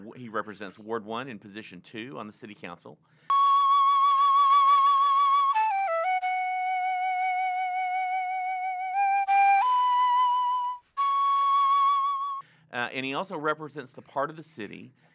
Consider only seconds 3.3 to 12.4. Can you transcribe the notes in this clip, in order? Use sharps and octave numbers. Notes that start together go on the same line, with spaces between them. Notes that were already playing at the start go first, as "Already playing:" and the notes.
Already playing: C#6
A5
G5
E5
F#5
F#5
G5
G5
B5
C#6